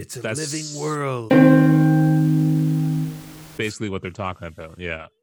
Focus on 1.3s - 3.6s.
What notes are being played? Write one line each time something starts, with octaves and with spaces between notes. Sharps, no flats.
D#3 C4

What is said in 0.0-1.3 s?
It's a That's living world.